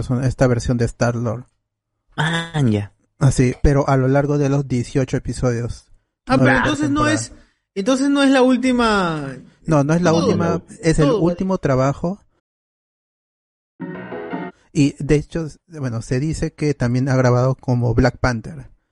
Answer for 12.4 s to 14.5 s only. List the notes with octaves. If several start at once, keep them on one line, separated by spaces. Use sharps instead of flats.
D#3 F#3
B1
B3 E4 F#4 G#4
F#3 D4 D#4 A4 F5